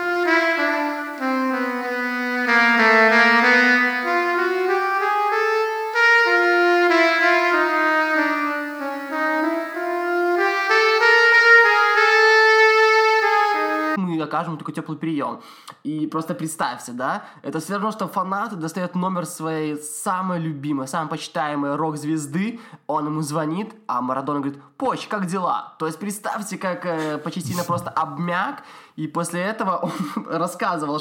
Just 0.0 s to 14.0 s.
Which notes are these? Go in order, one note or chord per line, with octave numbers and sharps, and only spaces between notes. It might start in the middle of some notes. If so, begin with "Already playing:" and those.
Already playing: F4
E4
D4
C4
B3
B3
A#3
A3
A#3
B3
F4
F#4
G4
G#4
A4
A#4
F4
E4
F4
D#4
D4
C#4
D#4
E4
F4
G4
A4
A#4
A#4
G#4
A4
G#4
D#4